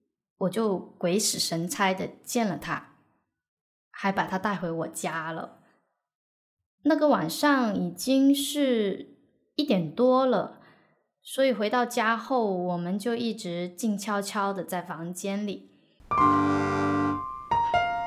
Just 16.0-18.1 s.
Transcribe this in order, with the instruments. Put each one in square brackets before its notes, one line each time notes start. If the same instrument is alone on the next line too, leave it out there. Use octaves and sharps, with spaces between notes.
[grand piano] D6
[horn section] G2 D3 A#3 G4 [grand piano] C6
[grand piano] A#5
F5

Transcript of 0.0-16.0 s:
我就鬼使神差的见了他，还把他带回我家了。那个晚上已经是一点多了，所以回到家后，我们就一直静悄悄的在房间里，